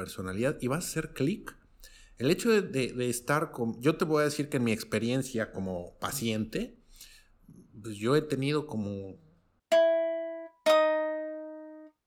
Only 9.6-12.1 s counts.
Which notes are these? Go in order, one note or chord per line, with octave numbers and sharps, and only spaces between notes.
E4
D#4 D#6